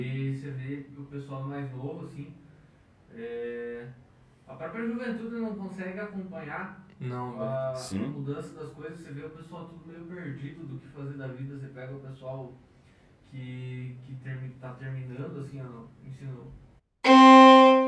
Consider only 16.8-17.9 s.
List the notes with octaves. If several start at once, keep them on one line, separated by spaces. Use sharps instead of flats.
C4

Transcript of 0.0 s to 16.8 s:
E você vê o pessoal mais novo, assim, é, a própria juventude não consegue acompanhar Não, a, a mudança das coisas, você vê o pessoal tudo meio perdido do que fazer da vida. Você pega o pessoal que, que termi, tá terminando assim, o ensino